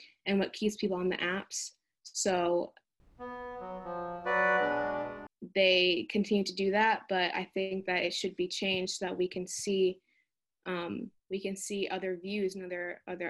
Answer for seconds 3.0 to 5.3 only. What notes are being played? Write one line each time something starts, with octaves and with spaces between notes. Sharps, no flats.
B3
F#3
F3
F#3 F#4 B4 D5
B2 G#3 D4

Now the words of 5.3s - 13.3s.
they continue to do that but i think that it should be changed so that we can see um, we can see other views and other other